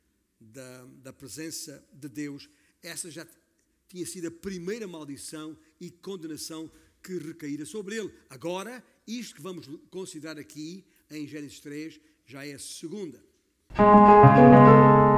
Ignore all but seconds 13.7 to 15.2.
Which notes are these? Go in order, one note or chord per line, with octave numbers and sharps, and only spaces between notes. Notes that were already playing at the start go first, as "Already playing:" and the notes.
G#3
G#3
G#4
C#3
B3
G#3
A4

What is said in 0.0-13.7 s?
da, da presença de Deus. Essa já tinha sido a primeira maldição e condenação que recaíra sobre ele. Agora, isto que vamos considerar aqui, em Gênesis 3, já é a segunda.